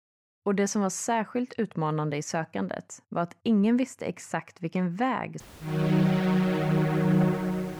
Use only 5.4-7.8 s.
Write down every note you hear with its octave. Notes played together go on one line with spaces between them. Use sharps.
D#3 F#3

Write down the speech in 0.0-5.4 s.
Och det som var särskilt utmanande i sökandet var att ingen visste exakt vilken väg